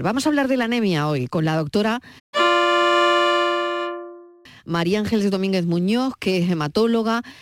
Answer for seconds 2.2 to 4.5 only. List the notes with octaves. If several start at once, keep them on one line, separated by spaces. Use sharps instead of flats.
F4 D5